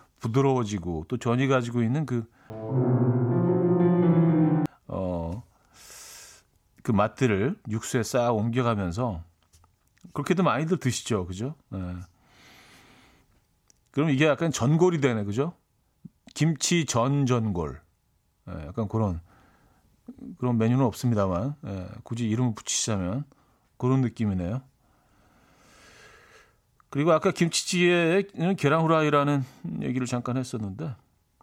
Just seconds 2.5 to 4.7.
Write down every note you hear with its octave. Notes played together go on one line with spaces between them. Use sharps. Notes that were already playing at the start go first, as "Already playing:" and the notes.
Already playing: A2
C3
B2
A#2
F3
F#3
F3
F3
E3
D#3
D3